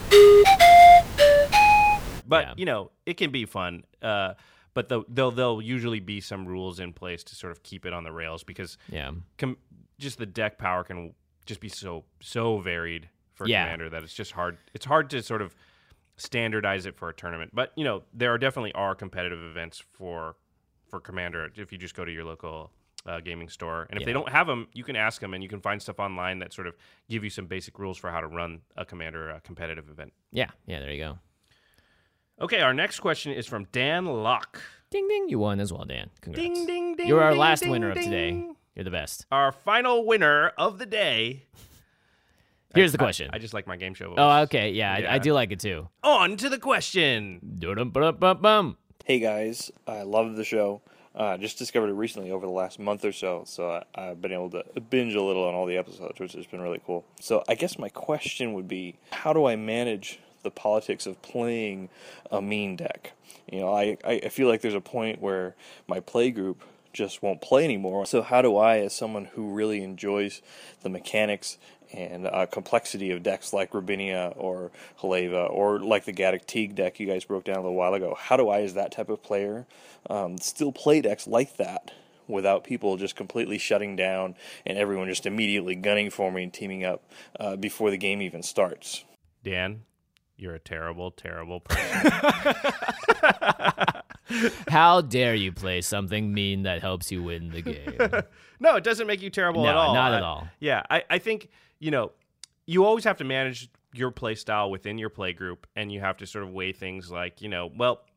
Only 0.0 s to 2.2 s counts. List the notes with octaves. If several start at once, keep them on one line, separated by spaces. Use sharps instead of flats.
G#4
G5
F5
D5
G#5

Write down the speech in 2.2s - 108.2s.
But Yeah. you know, it can be fun. Uh, but the, there'll there'll usually be some rules in place to sort of keep it on the rails because Yeah. com- just the deck power can just be so so varied for Yeah. commander that it's just hard. It's hard to sort of standardize it for a tournament. But you know, there are definitely are competitive events for for commander if you just go to your local uh, gaming store. And if they don't have them, you can ask them, and you can find stuff online that sort of give you some basic rules for how to run a commander uh, competitive event. Yeah. Yeah. There you go. Okay, our next question is from Dan Locke. Ding ding. You won as well, Dan. Congrats. Ding ding ding. You're our ding, last ding, winner of today. You're the best. Our final winner of the day. Here's the question. I just like my game show. voice. oh, okay. Yeah, I, I do like it too. On to the question. Dum-dum-ba-dum-bum-bum. Hey guys, I love the show. Uh, just discovered it recently over the last month or so, so I, I've been able to binge a little on all the episodes, which has been really cool. So I guess my question would be, how do I manage the politics of playing a mean deck? You know, I, I feel like there's a point where my play group just won't play anymore. So how do I, as someone who really enjoys the mechanics and uh, complexity of decks like Rubinia or Haleva or like the Gaddock Teeg deck you guys broke down a little while ago, how do I, as that type of player, um, still play decks like that? Without people just completely shutting down and everyone just immediately gunning for me and teaming up uh, before the game even starts. Dan, you're a terrible, terrible person. How dare you play something mean that helps you win the game? no, it doesn't make you terrible No, at all. not at all. Yeah, I, I think, you know, you always have to manage your play style within your play group and you have to sort of weigh things like, you know, well,